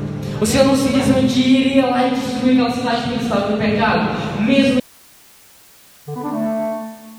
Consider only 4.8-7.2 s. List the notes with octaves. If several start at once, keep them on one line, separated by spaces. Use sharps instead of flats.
D3
B3
D4
A3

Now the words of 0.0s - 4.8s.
O Senhor não simplesmente iria lá e destruir aquela cidade porque estava no pecado, mesmo